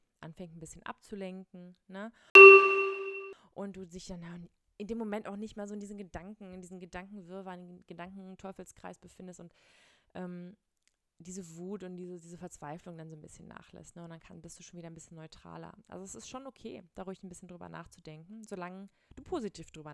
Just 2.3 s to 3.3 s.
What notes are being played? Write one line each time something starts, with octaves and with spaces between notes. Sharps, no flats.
G4